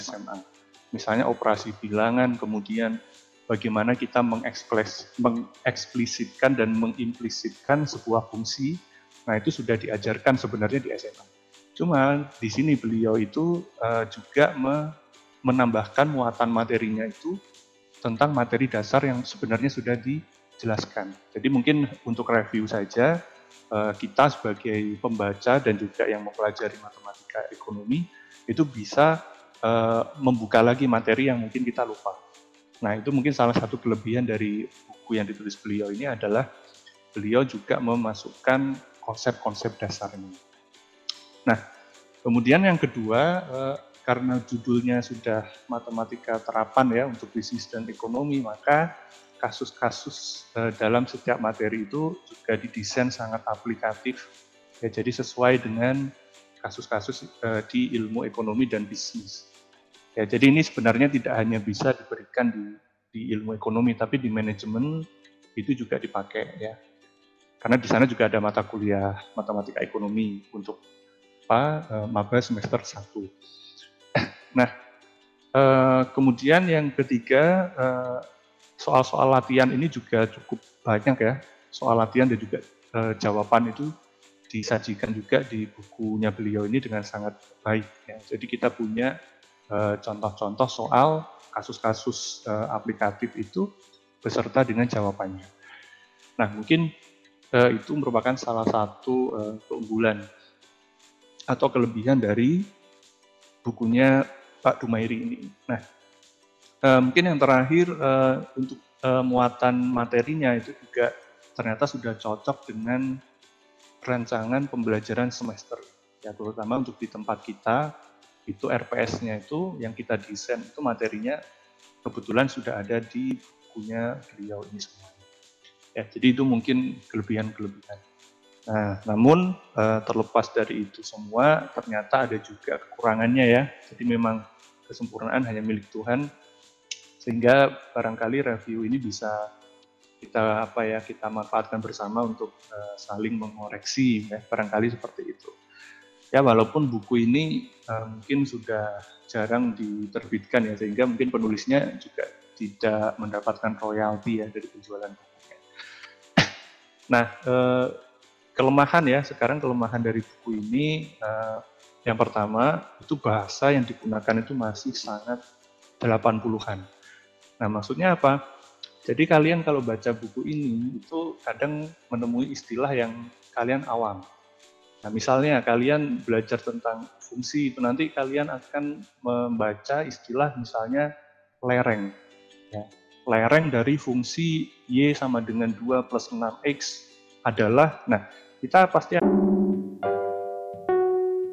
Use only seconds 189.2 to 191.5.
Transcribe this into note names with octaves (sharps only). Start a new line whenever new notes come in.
G3 G#3 C#4 D4 F4 F#4
G4 B4 D5 F5
F#4